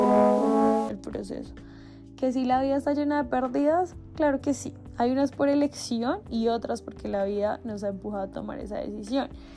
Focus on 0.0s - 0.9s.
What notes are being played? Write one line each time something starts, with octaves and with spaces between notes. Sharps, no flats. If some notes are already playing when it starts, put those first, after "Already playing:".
Already playing: G#3 B3
A3 C#4